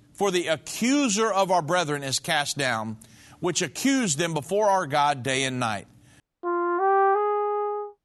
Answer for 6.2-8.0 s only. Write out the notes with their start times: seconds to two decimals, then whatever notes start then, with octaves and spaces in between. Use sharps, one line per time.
6.44 F4
6.79 G4
7.15 G#4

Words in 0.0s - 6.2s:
For the accuser of our brethren is cast down, which accused them before our God day and night.